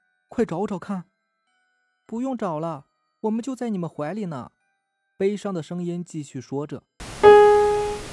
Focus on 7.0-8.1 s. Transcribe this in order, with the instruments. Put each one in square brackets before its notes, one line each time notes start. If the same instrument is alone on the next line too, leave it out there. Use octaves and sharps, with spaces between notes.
[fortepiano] G#4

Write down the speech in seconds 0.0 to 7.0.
快找找看！”“不用找了，我们就在你们怀里呢。”悲伤的声音继续说着。